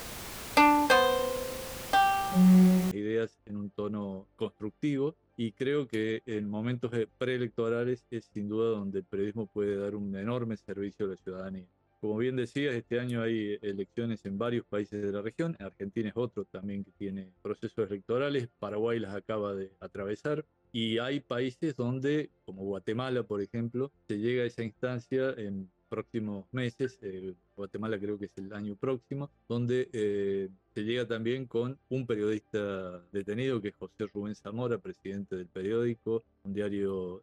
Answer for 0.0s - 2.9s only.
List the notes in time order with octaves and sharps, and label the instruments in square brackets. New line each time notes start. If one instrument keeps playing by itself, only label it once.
[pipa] D4
B3 C5
G4
[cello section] F#3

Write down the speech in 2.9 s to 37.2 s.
ideas en un tono constructivo y creo que en momentos preelectorales es sin duda donde el periodismo puede dar un enorme servicio a la ciudadanía. Como bien decías, este año hay elecciones en varios países de la región. Argentina es otro también que tiene procesos electorales. Paraguay las acaba de atravesar. Y hay países donde, como Guatemala, por ejemplo, se llega a esa instancia en próximos meses, eh, Guatemala creo que es el año próximo, donde eh, se llega también con un periodista detenido que es José Rubén Zamora, presidente del periódico, un diario